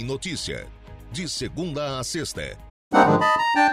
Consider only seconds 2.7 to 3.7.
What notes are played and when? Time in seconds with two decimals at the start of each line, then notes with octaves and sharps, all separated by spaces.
2.93 G3 A#3 C4 D4 D#4 F#5
3.06 G#2 D3 D#3 F3 G#3 D4
3.21 D#5 A5 B5
3.38 A#5
3.56 D4 G5 A5